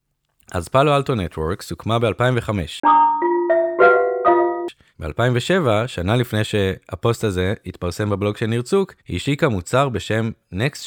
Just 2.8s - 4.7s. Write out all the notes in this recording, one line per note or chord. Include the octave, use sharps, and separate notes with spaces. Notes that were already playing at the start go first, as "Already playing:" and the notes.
D4 A#5 D6 D#6
F4
E5
F#4 G4 B4 D#5 F5 F#5
F4 D#5 F5 D#6